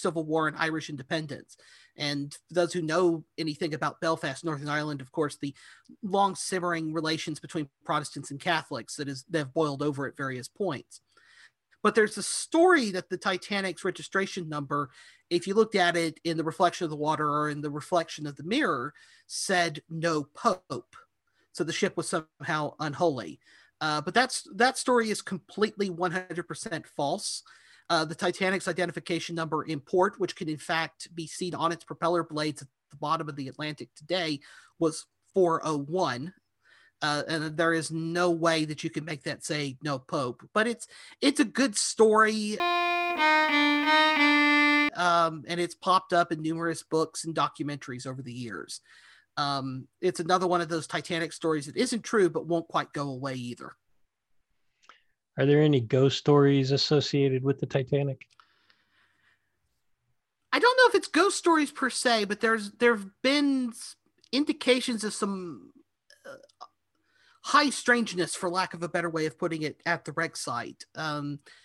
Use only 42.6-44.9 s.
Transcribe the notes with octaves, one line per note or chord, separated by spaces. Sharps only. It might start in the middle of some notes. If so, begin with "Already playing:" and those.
Already playing: F4
D#4
D4
D#4
D4